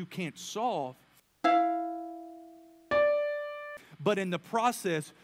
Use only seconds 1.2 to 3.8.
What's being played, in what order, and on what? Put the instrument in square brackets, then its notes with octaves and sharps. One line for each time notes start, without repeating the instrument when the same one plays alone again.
[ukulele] E4 F5
[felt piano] D5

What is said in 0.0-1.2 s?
you can't solve